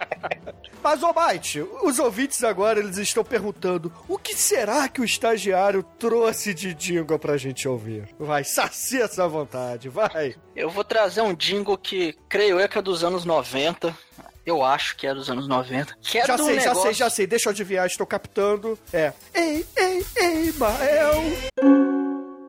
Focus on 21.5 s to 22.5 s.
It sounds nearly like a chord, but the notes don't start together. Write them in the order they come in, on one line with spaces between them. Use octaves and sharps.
C5 C#4 F#4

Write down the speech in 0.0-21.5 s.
Mas, ô Bite, os ouvintes agora eles estão perguntando o que será que o estagiário trouxe de jingle pra gente ouvir? Vai, sacia essa vontade, vai. Eu vou trazer um jingle que creio eu que é dos anos 90. Eu acho que é dos anos 90. Que é já sei, já negócio... sei, já sei. Deixa eu adivinhar, estou captando. É. Ei, ei, ei, Mael,